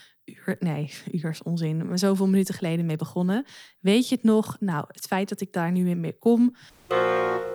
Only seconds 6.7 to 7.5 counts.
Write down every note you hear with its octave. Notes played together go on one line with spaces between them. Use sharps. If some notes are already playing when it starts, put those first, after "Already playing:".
A#2 F3 F#4 A#4 C5 E6